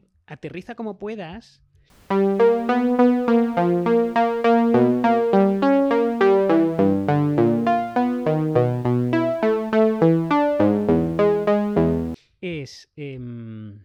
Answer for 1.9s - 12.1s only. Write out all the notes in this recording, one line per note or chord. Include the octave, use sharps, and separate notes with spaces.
G3
A#3
B3
B3
A#3
F3
A#3
A#3
A#3
B2
A#3
G3
C#4
A#3
G3
E3
G2
D3
A#2
F4
B3
D#3
B2
B2
E4
A3
A3
E3
D4
G#2
E2
G#3
G#3
E2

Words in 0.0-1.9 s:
aterriza como puedas